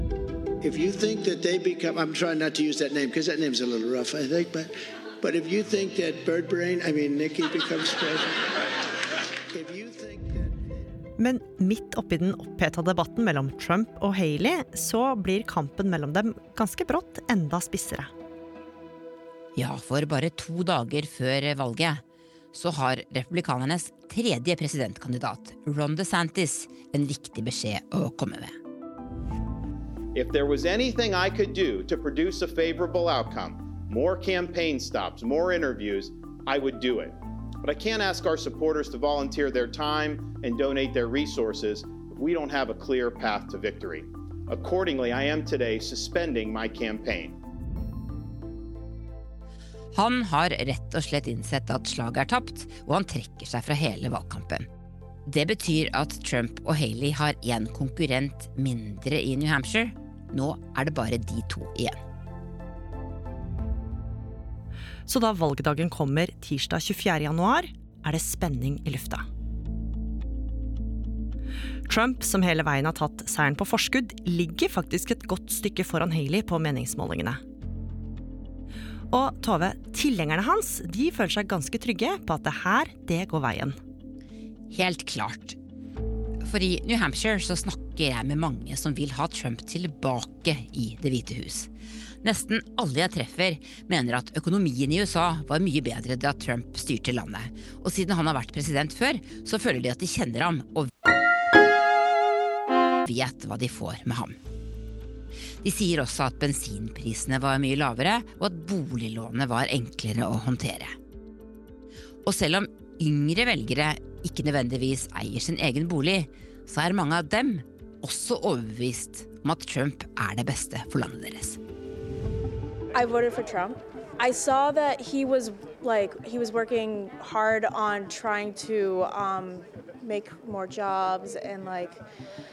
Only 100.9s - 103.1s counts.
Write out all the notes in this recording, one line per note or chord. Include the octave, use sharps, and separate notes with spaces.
F5 F6 A#6 B6
G#4 G#6
C4 F4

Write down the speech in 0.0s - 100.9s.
If you think that they become, I'm trying not to use that name because that name's a little rough, I think, but, but if you think that Bird Brain, I mean, Nikki becomes president, Men midt oppi den oppheta debatten mellom Trump og Haley, så blir kampen mellom dem ganske brått enda spissere. Ja, for bare to dager før valget så har republikanernes tredje presidentkandidat, Ron DeSantis, en viktig beskjed å komme med. If there was anything I could do to produce a favorable outcome, more campaign stops, more interviews, I would do it. But I can't ask our supporters to volunteer their time and donate their resources if we don't have a clear path to victory. Accordingly, I am today suspending my campaign. Han har rett og slett innsett at slaget er tapt, og han trekker seg fra hele valgkampen. Det betyr at Trump og Haley har én konkurrent mindre i New Hampshire. Nå er det bare de to igjen. Så da valgdagen kommer tirsdag 24. januar, er det spenning i lufta. Trump, som hele veien har tatt seieren på forskudd, ligger faktisk et godt stykke foran Haley på meningsmålingene. Og Tove, tilhengerne hans de føler seg ganske trygge på at det her, det går veien. Helt klart. For i New Hampshire så snakker jeg med mange som vil ha Trump tilbake i Det hvite hus. Nesten alle jeg treffer, mener at økonomien i USA var mye bedre da Trump styrte landet. Og siden han har vært president før, så føler de at de kjenner ham og